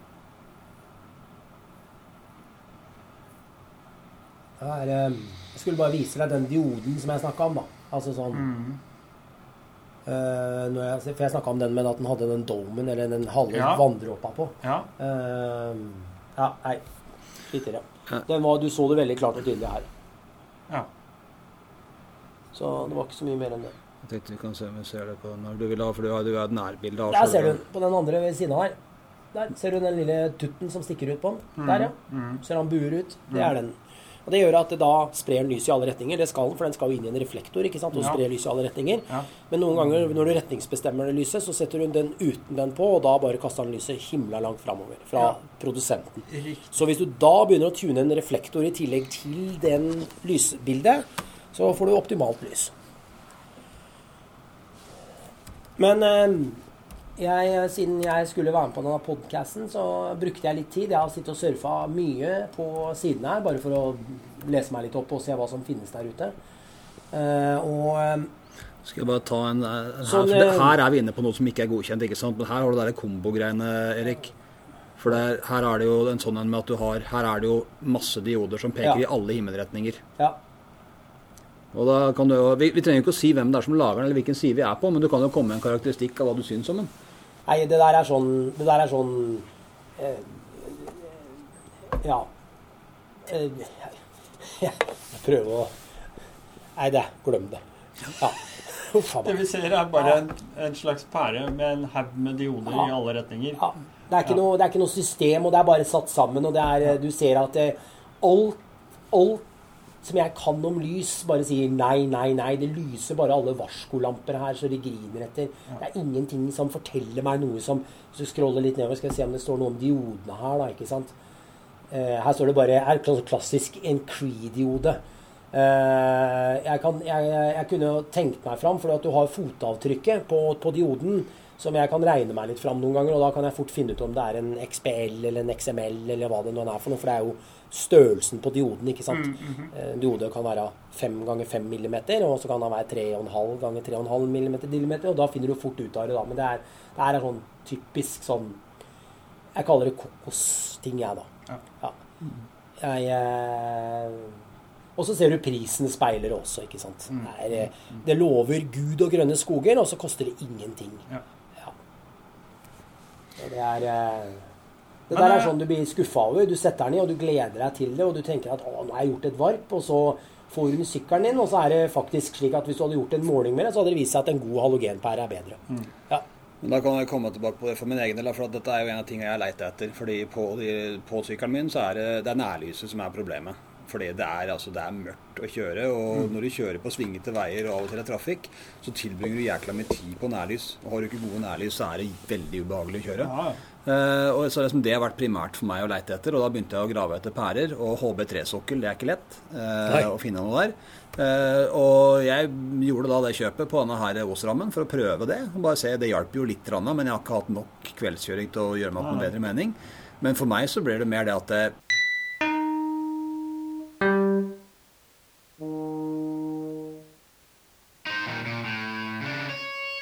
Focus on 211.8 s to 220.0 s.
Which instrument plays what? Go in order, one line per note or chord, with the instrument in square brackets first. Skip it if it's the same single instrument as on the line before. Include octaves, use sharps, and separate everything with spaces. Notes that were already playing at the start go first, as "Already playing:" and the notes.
[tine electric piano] B6
D#4
G3
[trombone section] D#3
[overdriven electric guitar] D#4 C5
A#2 D#3
A#2
A2
C#3 D4
C#5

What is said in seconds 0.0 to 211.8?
Her, eh, jeg skulle bare vise deg den dioden som jeg snakka om, da. Altså sånn Mm. uh, når jeg, For jeg snakka om den med at den hadde den domen, eller den halve Ja. vanndråpa på. Ja. Uh, ja, nei. Litt i det. Var, du så det veldig klart og tydelig her. ja. Så det var ikke så mye mer enn det. Jeg tenkte vi kan se om vi ser det på når du vil ha, for du har du har et nærbilde av Der ser du den, på den andre ved siden av her. Der ser du den lille tutten som stikker ut på den. Der, ja. Mm. Ser han buer ut. Det er den. Og Det gjør at det da sprer den lys i alle retninger. Det skal den, for den skal jo inn i en reflektor ikke sant? og Ja. spre lys i alle retninger. Men noen ganger når du retningsbestemmer det lyset, så setter du den uten den på, og da bare kaster den lyset himla langt framover fra produsenten. Så hvis du da begynner å tune en reflektor i tillegg til den lysbildet, så får du optimalt lys. Men eh, jeg, siden jeg skulle være med på denne podcasten, så brukte jeg litt tid. Jeg har sittet og surfa mye på siden her, bare for å lese meg litt opp og se hva som finnes der ute. Uh, og eh, Skal jeg bare ta en, her, Sånn, eh, her er vi inne på noe som ikke er godkjent, ikke sant? Men her har du de kombogreiene, Erik. For det, er- her er det jo en sånn en med at du har Her er det jo masse dioder som peker Ja. i alle himmelretninger. ja. Og da kan du jo, vi, vi trenger jo ikke å si hvem det er som lager den, eller hvilken side vi er på, men du kan jo komme med en karakteristikk av hva du syns om den. Nei, det der er sånn Det der er sånn eh, Ja. Eh, jeg prøver å Nei, det glem det. Ja. Det vi ser, er bare en, en slags pære med en haug med dioder Ja. i alle retninger. Ja. Det, er noe, det er ikke noe system, og det er bare satt sammen. Og det er, du ser at det, alt, alt som jeg kan om lys, bare sier nei, nei, nei. Det lyser bare alle varskolamper her så de griner etter. Det er ingenting som forteller meg noe som Hvis du scroller litt nedover, skal jeg se om det står noe om diodene her, da. ikke sant? Uh, her står det bare er kla- klassisk en Cree-diode. Uh, jeg, jeg, jeg kunne tenkt meg fram, for du har fotavtrykket på, på dioden, som jeg kan regne meg litt fram noen ganger, og da kan jeg fort finne ut om det er en XPL eller en XML eller hva det nå er for noe, for det er jo størrelsen på dioden, ikke sant. Eh, En diode kan være 5 ganger 5 millimeter, og så kan den være 3,5 ganger 3,5 millimeter millimeter, og da finner du fort ut av det da. Men det er, det er sånn typisk sånn Jeg kaller det kokosting, jeg, da. Ja. Jeg eh, Og så ser du prisen speiler også, ikke sant. Mm. Det, er, eh, det lover Gud og grønne skoger, og så koster det ingenting. Ja. Ja. Det er Det der er sånn du blir skuffa over. Du setter den i, og du gleder deg til det, og du tenker at 'å, nå har jeg gjort et varp', og så får du sykkelen din, og så er det faktisk slik at hvis du hadde gjort en måling med det, så hadde det vist seg at en god halogenpære er bedre. Mm. Ja. Men da kan jeg komme tilbake på det for min egen del, for at dette er jo en av tingene jeg leter etter. fordi på, de, på sykkelen min så er det, det er nærlyset som er problemet. Fordi det er, altså, det er mørkt å kjøre, og når du kjører på svingete veier og av og til er trafikk, så tilbringer du jækla mye tid på nærlys. Og har du ikke gode nærlys, så er det veldig ubehagelig å kjøre. Eh, og så liksom det, har vært primært for meg å leite etter, og da begynte jeg å grave etter pærer. Og HB3-sokkel, det er ikke lett eh, Nei. å finne noe der. Eh, og jeg gjorde da det kjøpet på denne her Ås-rammen for å prøve det. Og bare se, Det hjalp jo litt, men jeg har ikke hatt nok kveldskjøring til å gjøre meg opp en bedre mening. Men for meg så blir det mer det at